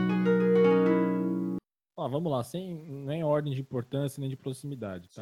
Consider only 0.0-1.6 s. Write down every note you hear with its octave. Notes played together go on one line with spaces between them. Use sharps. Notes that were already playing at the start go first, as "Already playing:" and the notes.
Already playing: B2 F#3 D#4 F#4
G#4
A#4
G#4
F#4
C#4
D#4
E4